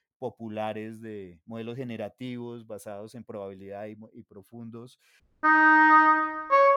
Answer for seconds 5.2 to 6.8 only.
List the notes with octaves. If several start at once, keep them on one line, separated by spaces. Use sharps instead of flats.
D#4
C#5